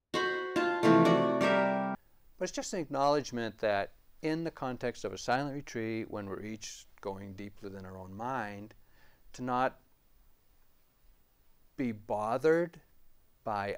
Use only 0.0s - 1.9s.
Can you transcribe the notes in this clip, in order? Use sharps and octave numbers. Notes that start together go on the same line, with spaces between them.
F#4 C5 B5
F4 A5
C3 E3 F3 A3
F#4 D5
G3 G4 A#4 E5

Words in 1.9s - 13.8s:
but it's just an acknowledgement that in the context of a silent retreat, when we're each going deep within our own mind, to not be bothered by